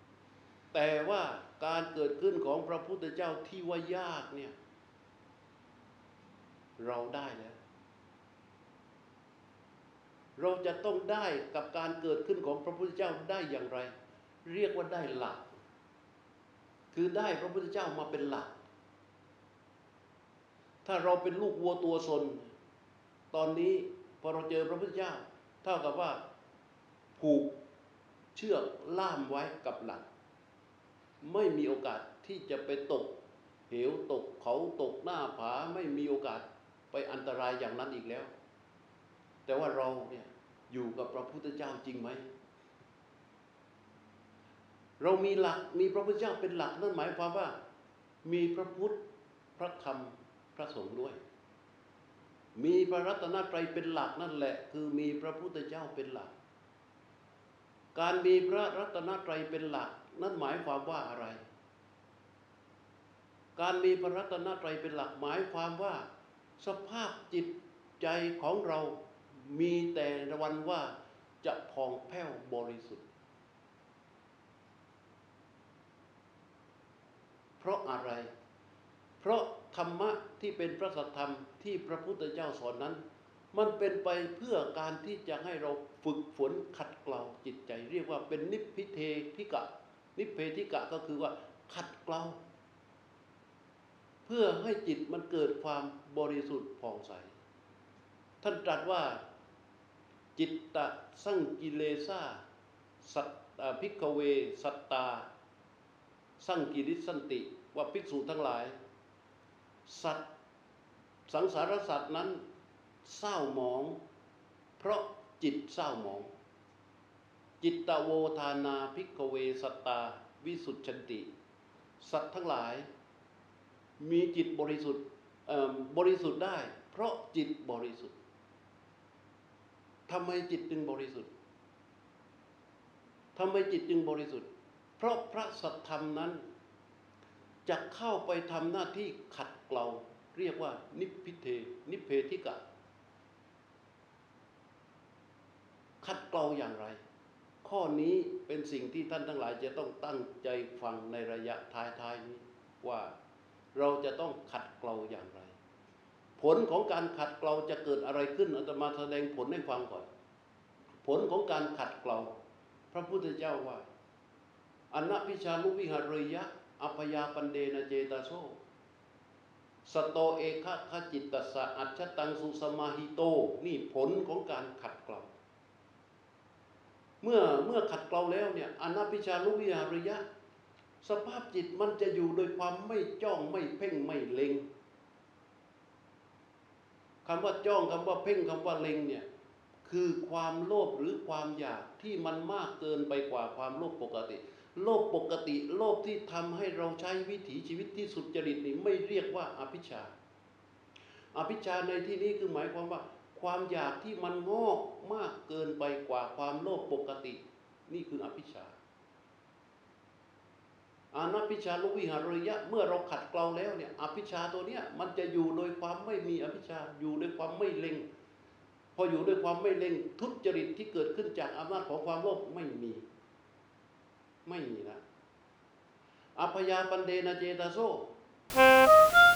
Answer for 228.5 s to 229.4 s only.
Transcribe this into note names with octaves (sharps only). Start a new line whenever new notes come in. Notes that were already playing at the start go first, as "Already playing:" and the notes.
C4
D#5
F5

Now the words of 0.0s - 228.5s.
แต่ว่าการเกิดขึ้นของพระพุทธเจ้าที่ว่ายากเนี่ยเราได้แล้วเราจะต้องได้กับการเกิดขึ้นของพระพุทธเจ้าได้อย่างไรเรียกว่าได้หลักคือได้พระพุทธเจ้ามาเป็นหลักถ้าเราเป็นลูกวัวตัวสนตอนนี้พอเราเจอพระพุทธเจ้าเท่ากับว่าผูกเชือกล่ามไว้กับหลักไม่มีโอกาสที่จะไปตกเหวตกเขาตกหน้าผาไม่มีโอกาสไปอันตรายอย่างนั้นอีกแล้วแต่ว่าเราเนี่ยอยู่กับพระพุทธเจ้าจริงไหมเรามีหลักมีพระพุทธเจ้าเป็นหลักนั่นหมายความว่ามีพระพุทธพระธรรมพระสงฆ์ด้วยมีพระรัตนตรัยเป็นหลักนั่นแหละ คือมีพระพุทธเจ้าเป็นหลักการมีพระรัตนตรัยเป็นหลักนั่นหมายความว่าอะไรการมีพระรัตนตรัยเป็นหลักหมายความว่าสภาพจิตใจของเรามีแต่วันว่าจะพองแผ้วบริสุทธิ์เพราะอะไรเพราะธรรมะที่เป็นพระสัทธรรมที่พระพุทธเจ้าสอนนั้นมันเป็นไปเพื่อการที่จะให้เราฝึกฝนขัดเกลาจิตใจ เรียกว่าเป็นนิพพิเทธิกะนิพเพธิกะก็คือว่าขัดเกลาเพื่อให้จิตมันเกิดความบริสุทธิ์ผ่องใสท่านตรัสว่าจิตตะสังกิเลสาสัตพิกเวสัตตาสังกิริสันติว่าภิกษุทั้งหลายสัตว์สังสารสัตว์นั้นเศร้าหมองเพราะจิตเศร้าหมองจิตตโวทานาภิกเวสัตตาวิสุทธินติสัตว์ทั้งหลายมีจิตบริสุทธิ์บริสุทธิ์ได้เพราะจิตบริสุทธิ์ทำไมจิตจึงบริสุทธิ์ทำไมจิตจึงบริสุทธิ์เพราะพระสัทธรรมนั้นจะเข้าไปทำหน้าที่ขัดเกลาเรียกว่า นิพพิเทนิเพธิกะขัดเกลาอย่างไรข้อนี้เป็นสิ่งที่ท่านทั้งหลายจะต้องตั้งใจฟังในระยะท้ายๆนี้ว่าเราจะต้องขัดเกลาอย่างไรผลของการขัดเกลาจะเกิดอะไรขึ้นอาตมาแสดงผลให้ฟังก่อนผลของการขัดเกลาพระพุทธเจ้าว่าอะนะภิชฌาลุวิหะเรยยะอัพยาปันเนนะ เจตะสาสะโตเอกัคคะจิตตัสสะอัชฌัตตังสุสะมาหิโตนี่ผลของการขัดเกลาเมื่อเมื่อขัดเกลาแล้วเนี่ยอะนะภิชฌาลุวิหะเรยยะสภาพจิตมันจะอยู่โดยความไม่จ้องไม่เพ่งไม่เล็งคำว่าจ้องคำว่าเพ่งคำว่าเล็งเนี่ยคือความโลภหรือความอยากที่มันมากเกินไปกว่าความโลภปกติโลภปกติโลภที่ทำให้เราใช้วิถีชีวิตที่สุดจริตนี่ไม่เรียกว่าอภิชาอภิชาในที่นี้คือหมายความว่าความอยากที่มันงอกมากเกินไปกว่าความโลภปกตินี่คืออภิชาอานัพิชาลุวิหารยะ เมื่อเราขัดเกลาแล้วเนี่ยอภิชาตัวเนี้ยมันจะอยู่โดยความไม่มีอภิชาอยู่โดยความไม่เล็งพออยู่ด้วยความไม่เล็งทุจริตที่เกิดขึ้นจากอำนาจของความโลภไม่มีไม่มีนะอัพยาปันเดนเจตาโซ